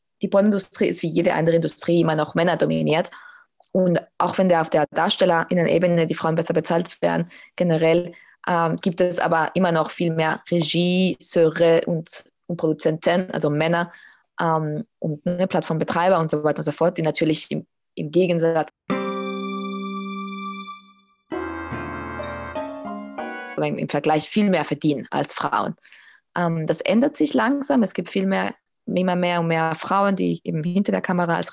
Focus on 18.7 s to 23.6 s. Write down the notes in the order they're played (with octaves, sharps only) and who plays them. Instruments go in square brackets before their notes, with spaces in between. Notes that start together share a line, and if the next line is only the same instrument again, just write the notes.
[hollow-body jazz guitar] G3 C4 C5 [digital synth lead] D6
[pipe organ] E2 C#4 C5 [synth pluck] D#4 F#4 [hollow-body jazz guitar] E4
[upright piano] G#1 D3 [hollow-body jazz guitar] B2 A3 F4
[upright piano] D5 [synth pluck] A#6 D7
[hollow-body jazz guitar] C#4 D#5 [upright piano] E5 A5
[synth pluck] G#3 [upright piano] F5 C6
[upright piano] A#3 [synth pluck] D#4 F#4 [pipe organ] B4 C#5 F#5 [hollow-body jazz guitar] G5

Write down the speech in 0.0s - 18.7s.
die Pornindustrie ist wie jede andere Industrie immer noch Männer dominiert. Und auch wenn der auf der Darstellerinnen-Ebene die Frauen besser bezahlt werden, generell ähm, gibt es aber immer noch viel mehr Regisseure und, und Produzenten, also Männer ähm, und ne, Plattformbetreiber und so weiter und so fort, die natürlich im, im Gegensatz